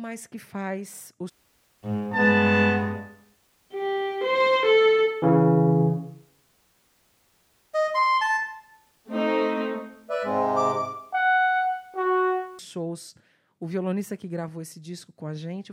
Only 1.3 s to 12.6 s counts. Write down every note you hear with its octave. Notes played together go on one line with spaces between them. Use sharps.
G#2
G2 G#3 B3 A5
G4
C5
A4
C#3 E3
D#5
C6
A5
A3 C4 D#4
B4 D5 E5
G#2 C3 G#3
D6
F#5
F#4